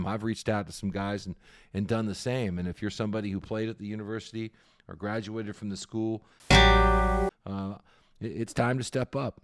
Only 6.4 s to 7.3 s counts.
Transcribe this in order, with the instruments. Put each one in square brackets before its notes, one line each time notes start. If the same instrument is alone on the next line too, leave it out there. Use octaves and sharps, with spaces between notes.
[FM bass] A1 [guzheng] F#3 G3 G4